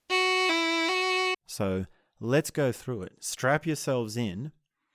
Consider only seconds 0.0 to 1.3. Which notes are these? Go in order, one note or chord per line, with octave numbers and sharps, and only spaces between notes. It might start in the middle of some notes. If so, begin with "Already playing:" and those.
F#4
E4
F#4